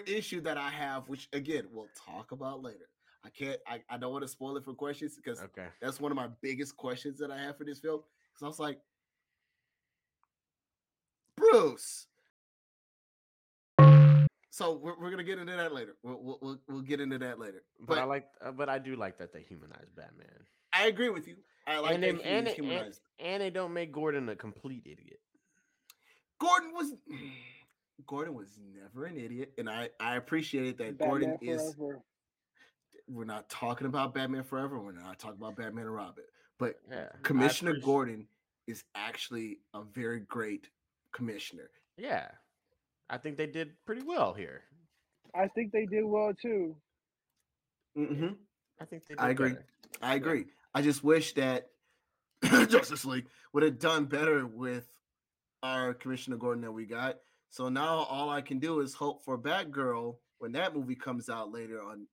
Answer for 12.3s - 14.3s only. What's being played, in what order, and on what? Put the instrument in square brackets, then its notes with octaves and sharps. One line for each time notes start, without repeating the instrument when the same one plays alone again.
[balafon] D3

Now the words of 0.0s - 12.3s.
issue that I have, which again we'll talk about later. I can't. I, I don't want to spoil it for questions because Okay. that's one of my biggest questions that I have for this film. Because I was like, Bruce.